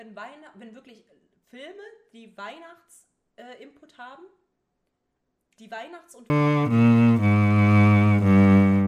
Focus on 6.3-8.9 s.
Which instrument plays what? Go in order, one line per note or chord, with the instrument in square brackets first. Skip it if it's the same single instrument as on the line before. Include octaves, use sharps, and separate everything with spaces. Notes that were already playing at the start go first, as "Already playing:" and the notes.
Already playing: [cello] D3
A#2
G#2
G2